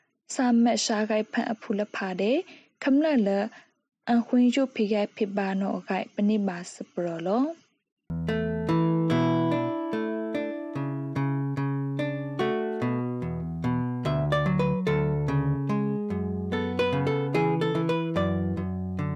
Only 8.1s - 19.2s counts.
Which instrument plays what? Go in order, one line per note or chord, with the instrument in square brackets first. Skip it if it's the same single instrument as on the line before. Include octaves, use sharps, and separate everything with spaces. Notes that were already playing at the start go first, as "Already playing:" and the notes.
Already playing: [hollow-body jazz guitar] E2
A3
E3
B2 E4
D4
A3
D4
C#3
C#3
C#3
D4
A3 F#4
B2
E2
B2
D2 E5
D5
F#3
B4
D2 A4
C#3
G#3
F#2
B3 A4
B4
C#3
A4
E3 G#4
A4
E3
B4
F#2 D5
F#2
D3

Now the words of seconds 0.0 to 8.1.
စာမက်ရှာဂိုက်ဖန်အဖူလဖာတဲ့ခမလလအခွင့်ယူဖိဂိုက်ဖိပါနော်ဂိုက်ပနိပါစပရလို့